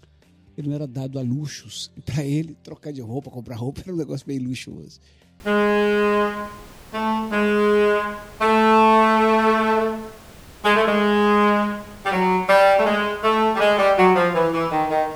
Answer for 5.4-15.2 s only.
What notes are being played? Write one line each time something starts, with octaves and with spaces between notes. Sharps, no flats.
G#3
A3
G#3
A3
G#3
A3
G#3
G3
F#3
G3
A3
G#3
A3
G3
G#3
G3
F#3
F3
E3
E3
D#3
D#3